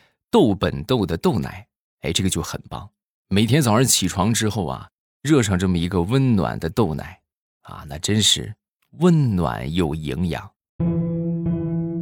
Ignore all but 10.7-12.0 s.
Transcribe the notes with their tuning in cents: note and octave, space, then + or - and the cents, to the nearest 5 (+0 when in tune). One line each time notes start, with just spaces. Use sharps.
E3 +30
E3 +15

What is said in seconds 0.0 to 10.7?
豆本豆的豆奶，哎，这个就很棒。每天早上起床之后啊，热上这么一个温暖的豆奶啊，那真是。温暖又营养，